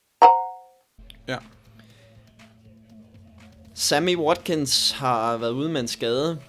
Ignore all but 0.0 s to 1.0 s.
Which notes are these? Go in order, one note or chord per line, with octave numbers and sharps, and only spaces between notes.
C5 F#5 A#5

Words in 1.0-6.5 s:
Ja. Sammy Watkins har været ude med en skade.